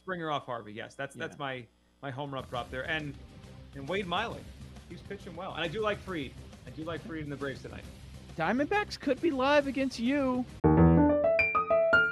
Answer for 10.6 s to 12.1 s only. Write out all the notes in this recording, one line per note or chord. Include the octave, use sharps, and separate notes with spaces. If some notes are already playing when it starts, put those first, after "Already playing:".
D#2
E2
D4
D5
E5
D7
D#6
E5
F6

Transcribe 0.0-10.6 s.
Springer off Harvey. Yes, that's yeah. that's my my home run prop there. And and Wade Miley, he's pitching well. And I do like Fried. I do like Fried in the Braves tonight. Diamondbacks could be live against you.